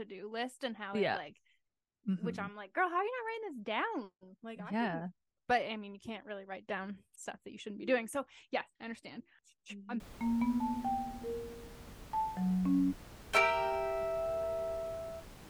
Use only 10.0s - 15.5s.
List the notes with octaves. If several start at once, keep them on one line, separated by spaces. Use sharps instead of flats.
A#3
B3
A5
G5
A#4
A5
F#3
C#4
G4 A#4 E5 G5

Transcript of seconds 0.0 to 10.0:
do list and how Yeah. it like which Mhm. I'm like girl how are you not writing this down like I yeah. couldn't- but I mean you can't really write down stuff that you shouldn't be doing so yes I understand I'm